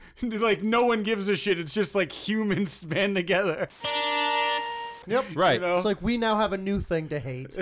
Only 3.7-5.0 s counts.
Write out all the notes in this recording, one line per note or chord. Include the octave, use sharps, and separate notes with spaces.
D4 A#4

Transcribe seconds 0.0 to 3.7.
like no one gives a shit. It's just like humans band together.